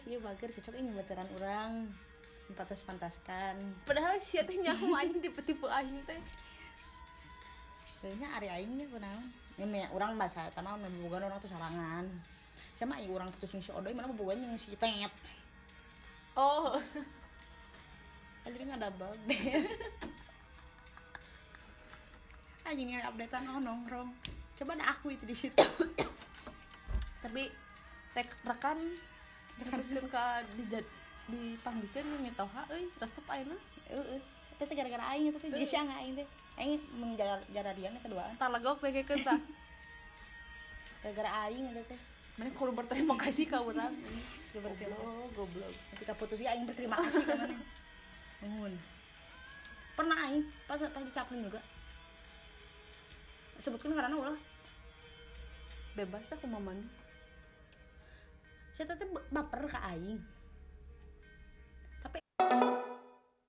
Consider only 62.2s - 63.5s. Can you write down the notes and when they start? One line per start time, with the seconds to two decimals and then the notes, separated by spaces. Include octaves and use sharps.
62.40 F#4
62.51 B3
62.62 B4